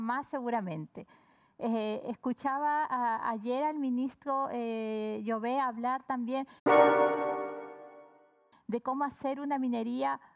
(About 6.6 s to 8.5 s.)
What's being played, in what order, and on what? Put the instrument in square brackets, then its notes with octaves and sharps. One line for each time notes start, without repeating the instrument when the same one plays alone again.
[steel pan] D4 G4 A#4 D5 F#5 C#6